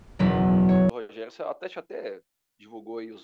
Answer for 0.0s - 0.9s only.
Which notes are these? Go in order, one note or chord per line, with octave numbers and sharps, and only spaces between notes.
F#1 E2 B2 F#3 B5
C#5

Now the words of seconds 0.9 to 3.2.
Rogério. O Atlético até divulgou aí os